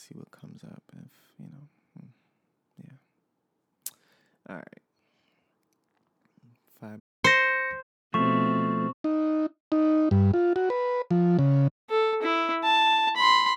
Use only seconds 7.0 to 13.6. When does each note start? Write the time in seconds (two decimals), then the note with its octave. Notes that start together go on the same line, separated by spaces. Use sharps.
7.24 C5 A#6 C#7
8.14 B2 F3 A3 C4 C#6
9.04 D#4
9.72 D#4
10.11 G2
10.34 F4
10.56 F#4
10.70 B4
11.11 F3
11.39 C#3
11.90 A4
12.23 E4
12.64 A5
13.17 B5 C6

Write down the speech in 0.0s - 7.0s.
see what comes up. If you know, hmm. yeah. All right. Five